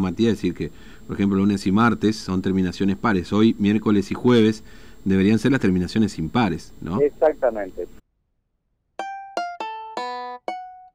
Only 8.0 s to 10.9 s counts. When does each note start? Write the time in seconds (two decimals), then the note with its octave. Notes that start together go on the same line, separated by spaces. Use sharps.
8.99 G5
9.37 F5
9.60 A4
9.97 B3
10.48 F#5